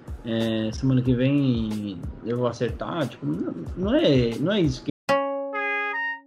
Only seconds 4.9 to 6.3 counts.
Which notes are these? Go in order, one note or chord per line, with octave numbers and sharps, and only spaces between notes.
C#4
G#4
A#5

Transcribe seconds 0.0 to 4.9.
é, semana que vem eu vou acertar, tipo, não, não, é, não é isso que